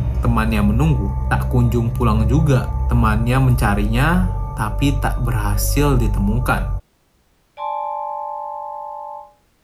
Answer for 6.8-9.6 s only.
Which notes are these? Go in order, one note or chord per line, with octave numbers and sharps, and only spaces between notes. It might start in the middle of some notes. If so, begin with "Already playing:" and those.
D5 G#5 A5 C6